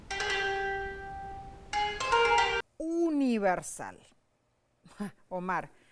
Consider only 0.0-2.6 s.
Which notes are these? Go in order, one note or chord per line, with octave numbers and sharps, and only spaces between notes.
G4
G#4
G4
G#4
C5
A#4
G#4
G4 A#4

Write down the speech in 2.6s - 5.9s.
universal. Omar,